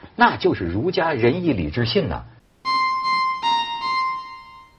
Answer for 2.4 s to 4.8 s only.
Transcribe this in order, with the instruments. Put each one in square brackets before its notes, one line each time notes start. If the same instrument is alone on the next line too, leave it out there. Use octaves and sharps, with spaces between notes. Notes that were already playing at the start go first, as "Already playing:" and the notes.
[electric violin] C6
C6
A#5
C6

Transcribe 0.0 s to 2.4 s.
那就是儒家仁义礼智信呐，